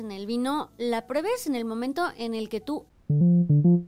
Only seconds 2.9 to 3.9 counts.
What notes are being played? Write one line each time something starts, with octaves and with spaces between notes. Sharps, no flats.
D3
F3
D3
F3